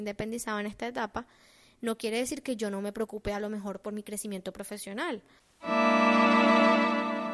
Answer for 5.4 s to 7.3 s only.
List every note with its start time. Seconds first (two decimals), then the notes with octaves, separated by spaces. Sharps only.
5.64 G#3 A#3 D4 E4 E5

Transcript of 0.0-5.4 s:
independizado en esta etapa, no quiere decir que yo no me preocupe a lo mejor por mi crecimiento profesional,